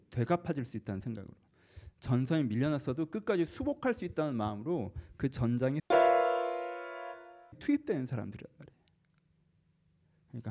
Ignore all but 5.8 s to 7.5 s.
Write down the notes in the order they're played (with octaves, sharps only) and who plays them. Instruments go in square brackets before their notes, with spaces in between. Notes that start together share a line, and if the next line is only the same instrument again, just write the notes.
[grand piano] F4 A#4 B4 C#5 E5 F5